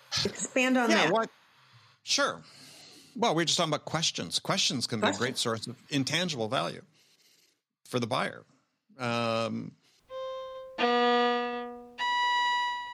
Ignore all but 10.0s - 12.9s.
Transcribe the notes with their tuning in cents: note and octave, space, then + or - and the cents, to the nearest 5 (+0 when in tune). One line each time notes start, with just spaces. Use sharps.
C5 +0
B3 -35
B5 -20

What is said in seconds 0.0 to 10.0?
expand on Yeah, that? Sure. Well, we are just talking about questions. Questions can be a great source of intangible value for the buyer. Um,